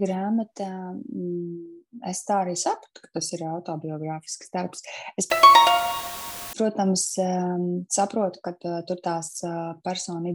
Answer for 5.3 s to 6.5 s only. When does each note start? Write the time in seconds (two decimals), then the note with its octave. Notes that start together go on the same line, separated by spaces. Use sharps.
5.31 E5
5.43 C#6
5.55 A#5
5.67 F5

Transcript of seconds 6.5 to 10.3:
protams, saprotu, ka tur tās personu